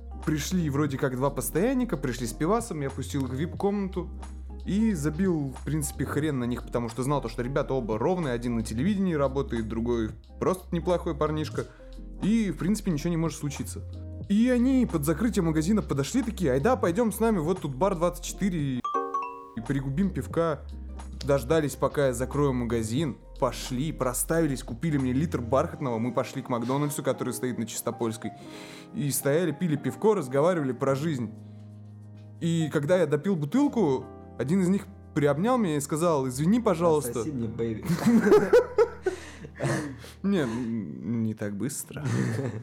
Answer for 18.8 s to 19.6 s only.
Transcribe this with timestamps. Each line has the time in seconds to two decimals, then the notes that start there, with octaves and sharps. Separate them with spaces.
18.84 D6
18.94 C#4 G4 A#4 C#5 C#6
19.14 C#6
19.22 B5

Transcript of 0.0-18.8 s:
пришли вроде как два постоянника, пришли с пивасом, я пустил их в вип-комнату и забил, в принципе, хрен на них, потому что знал то, что ребята оба ровные, один на телевидении работает, другой просто неплохой парнишка, и, в принципе, ничего не может случиться. И они под закрытие магазина подошли такие, айда, пойдем с нами, вот тут бар 24,